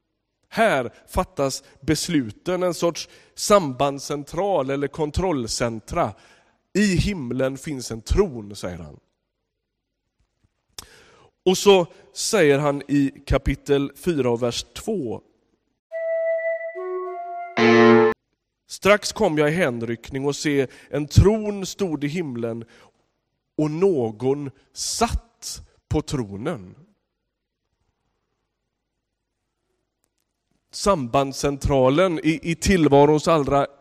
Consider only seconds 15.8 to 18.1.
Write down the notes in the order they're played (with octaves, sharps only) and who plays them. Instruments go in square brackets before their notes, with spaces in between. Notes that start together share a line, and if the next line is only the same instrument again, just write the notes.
[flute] E5
F#4
F5
[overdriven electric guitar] A#2 [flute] A4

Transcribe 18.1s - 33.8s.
Strax kom jag i hänryckning och se en tron stod i himlen och någon satt på tronen. Sambandscentralen i, i tillvarons allra